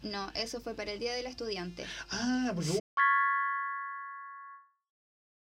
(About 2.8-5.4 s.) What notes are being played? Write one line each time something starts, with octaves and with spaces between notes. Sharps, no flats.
C#6 F6 G#6 A6 B6